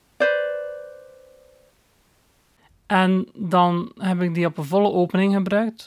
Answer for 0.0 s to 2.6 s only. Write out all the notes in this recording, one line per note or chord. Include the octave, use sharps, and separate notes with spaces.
B4 C5 D5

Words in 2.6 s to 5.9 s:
En dan heb ik die op een volle opening gebruikt.